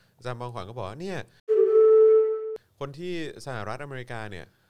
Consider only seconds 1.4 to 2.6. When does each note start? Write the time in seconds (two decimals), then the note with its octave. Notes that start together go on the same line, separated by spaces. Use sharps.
1.49 A4
1.56 G4
1.64 A4